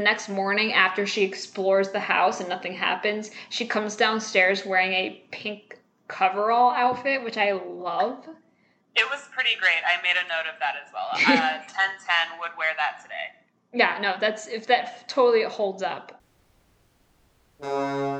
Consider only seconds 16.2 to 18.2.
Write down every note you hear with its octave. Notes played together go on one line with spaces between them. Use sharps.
C#3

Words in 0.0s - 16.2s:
next morning after she explores the house and nothing happens, she comes downstairs wearing a pink coverall outfit, which I love. It was pretty great. I made a note of that as well. Uh, 1010 would wear that today. Yeah, no, that's if that totally holds up.